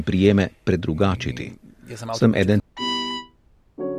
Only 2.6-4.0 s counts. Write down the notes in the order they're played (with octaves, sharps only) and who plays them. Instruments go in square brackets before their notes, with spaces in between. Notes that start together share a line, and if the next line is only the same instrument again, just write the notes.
[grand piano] B2 G3 B3 E4 [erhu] B5
[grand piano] D3 F#3 C#4 F#4 C#5